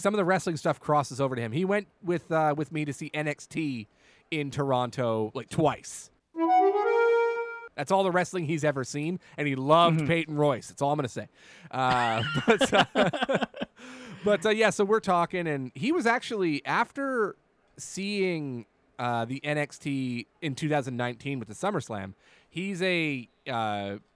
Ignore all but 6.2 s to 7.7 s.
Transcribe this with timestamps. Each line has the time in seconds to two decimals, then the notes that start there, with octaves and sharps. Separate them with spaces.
6.37 E4
6.49 F#5
6.60 G4
6.72 G#4
6.84 A#4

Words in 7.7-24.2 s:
That's all the wrestling he's ever seen, and he loved Peyton Royce. That's all I'm gonna say. Uh, but uh, but uh, yeah, so we're talking, and he was actually after seeing uh, the NXT in 2019 with the SummerSlam. He's a uh,